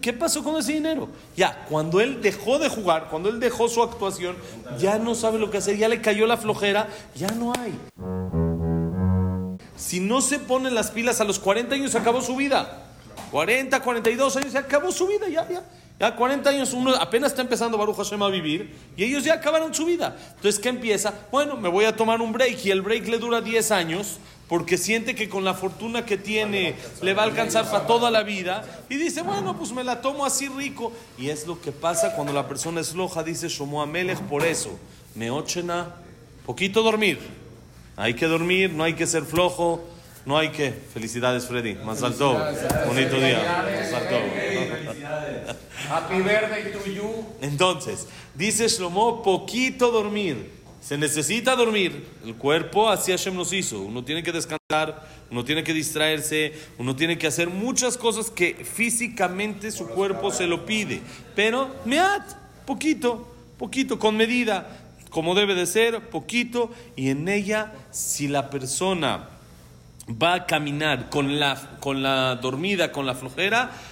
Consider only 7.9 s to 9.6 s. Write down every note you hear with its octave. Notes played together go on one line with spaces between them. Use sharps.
F#2
E2
E2
F#2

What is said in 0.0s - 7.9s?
¿Qué pasó con ese dinero? Ya, cuando él dejó de jugar, cuando él dejó su actuación, ya no sabe lo que hacer, ya le cayó la flojera, ya no hay.